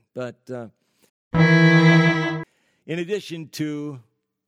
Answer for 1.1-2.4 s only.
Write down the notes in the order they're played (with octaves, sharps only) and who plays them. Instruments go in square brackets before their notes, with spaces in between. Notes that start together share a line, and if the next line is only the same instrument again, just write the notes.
[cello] D#3 E4 [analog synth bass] E3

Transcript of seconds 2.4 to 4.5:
in addition to